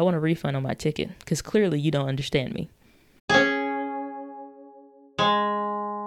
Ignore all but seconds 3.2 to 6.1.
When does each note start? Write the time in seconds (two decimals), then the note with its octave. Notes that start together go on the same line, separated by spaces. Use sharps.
3.29 C#4 G#4
5.18 G#3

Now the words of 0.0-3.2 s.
I want a refund on my ticket because clearly you don't understand me.